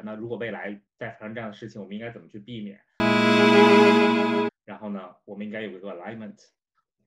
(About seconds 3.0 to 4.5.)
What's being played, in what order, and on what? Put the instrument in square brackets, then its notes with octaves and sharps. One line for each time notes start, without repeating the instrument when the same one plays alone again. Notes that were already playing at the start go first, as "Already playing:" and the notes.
Already playing: [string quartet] A#2 G#3 E4 G#4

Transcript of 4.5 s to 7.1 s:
然后呢，我们应该有一个 alignment。